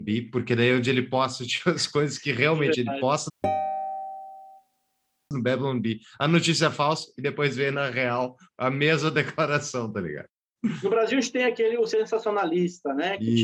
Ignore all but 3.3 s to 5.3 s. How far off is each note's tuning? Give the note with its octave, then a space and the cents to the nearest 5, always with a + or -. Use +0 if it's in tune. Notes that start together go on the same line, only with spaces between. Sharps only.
D#5 -5 G5 -25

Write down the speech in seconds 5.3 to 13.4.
no Babylon Bee, a notícia é falsa e depois vê na real a mesma declaração, tá ligado? No Brasil a gente tem aquele o sensacionalista, né, que isso.